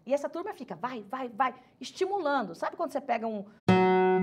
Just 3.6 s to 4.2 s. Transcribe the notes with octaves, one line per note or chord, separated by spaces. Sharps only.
F#3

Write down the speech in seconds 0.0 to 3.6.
E essa turma fica, vai, vai, vai, estimulando. Sabe quando você pega um,